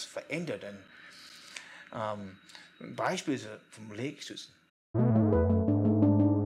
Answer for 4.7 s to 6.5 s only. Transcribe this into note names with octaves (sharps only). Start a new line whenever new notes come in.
A2
B2 A3
A2 A3
G#2
E2 B4
F#2
A3
G#2 D4
A3
D4
D4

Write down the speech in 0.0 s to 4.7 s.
verändert. Und, ähm, ein Beispiel vom Legestützen.